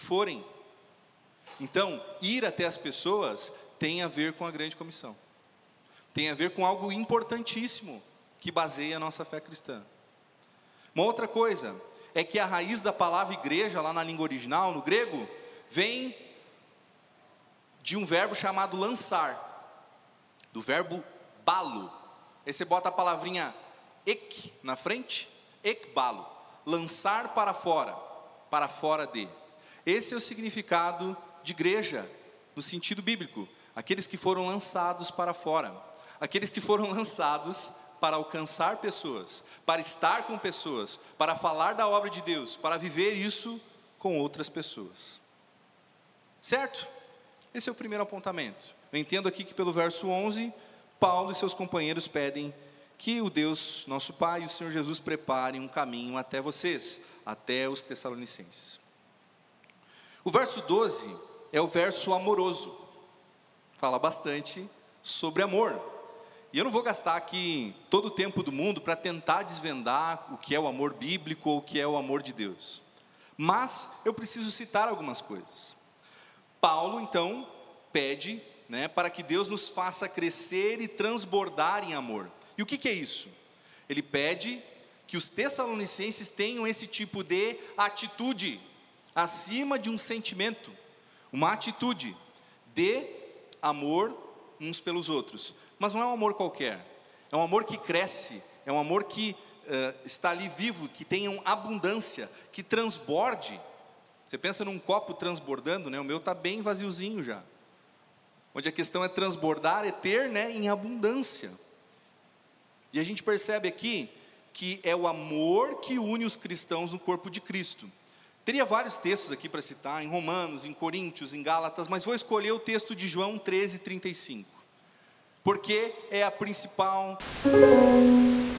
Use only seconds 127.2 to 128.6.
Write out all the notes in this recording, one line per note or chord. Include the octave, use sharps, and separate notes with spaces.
C#4
G#4
C5
B3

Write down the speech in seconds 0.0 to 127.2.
forem, então, ir até as pessoas tem a ver com a grande comissão. Tem a ver com algo importantíssimo que baseia a nossa fé cristã. Uma outra coisa é que a raiz da palavra igreja, lá na língua original, no grego, vem de um verbo chamado lançar, do verbo balo. Aí você bota a palavrinha ek na frente, ekbalo, lançar para fora, para fora de. Esse é o significado de igreja, no sentido bíblico, aqueles que foram lançados para fora, aqueles que foram lançados para alcançar pessoas, para estar com pessoas, para falar da obra de Deus, para viver isso com outras pessoas. Certo? Esse é o primeiro apontamento. Eu entendo aqui que pelo verso 11, Paulo e seus companheiros pedem que o Deus, nosso Pai e o Senhor Jesus preparem um caminho até vocês, até os Tessalonicenses. O verso 12 é o verso amoroso. Fala bastante sobre amor. E eu não vou gastar aqui todo o tempo do mundo para tentar desvendar o que é o amor bíblico ou o que é o amor de Deus. Mas eu preciso citar algumas coisas. Paulo, então, pede né, para que Deus nos faça crescer e transbordar em amor. E o que, que é isso? Ele pede que os tessalonicenses tenham esse tipo de atitude, acima de um sentimento, uma atitude de amor uns pelos outros. Mas não é um amor qualquer, é um amor que cresce, é um amor que uh, está ali vivo, que tenha abundância, que transborde você pensa num copo transbordando, né? O meu está bem vaziozinho já. Onde a questão é transbordar, é ter né, em abundância. E a gente percebe aqui que é o amor que une os cristãos no corpo de Cristo. Teria vários textos aqui para citar, em Romanos, em Coríntios, em Gálatas, mas vou escolher o texto de João 13, 35. Porque é a principal